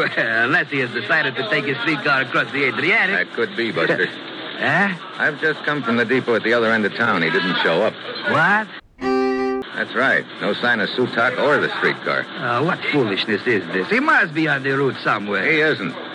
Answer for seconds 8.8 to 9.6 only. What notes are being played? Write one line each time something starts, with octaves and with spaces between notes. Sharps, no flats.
C4 G4